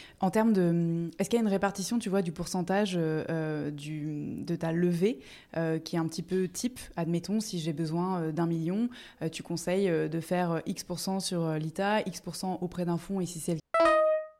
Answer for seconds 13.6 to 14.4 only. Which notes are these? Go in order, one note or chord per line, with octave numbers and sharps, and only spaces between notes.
E5
E4
D#5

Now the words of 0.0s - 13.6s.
En termes de... Est-ce qu'il y a une répartition, tu vois, du pourcentage de ta levée qui est un petit peu type Admettons, si j'ai besoin d'un million, tu conseilles de faire X% sur l'ITA, X% auprès d'un fonds, et si c'est le